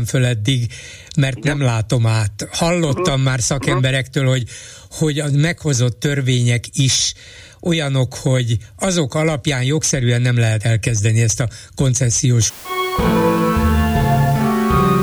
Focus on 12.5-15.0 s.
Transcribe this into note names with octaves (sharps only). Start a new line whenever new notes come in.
F#4 C#6
A1 E3 F3 A3 E4 B4
D#2 F5 A5
D1 C#3
A3 C#4 F#4 G4
C#2 F3 G3 D#6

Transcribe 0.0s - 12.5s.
föl eddig, mert nem látom át. Hallottam már szakemberektől, hogy, hogy a meghozott törvények is olyanok, hogy azok alapján jogszerűen nem lehet elkezdeni ezt a koncesziós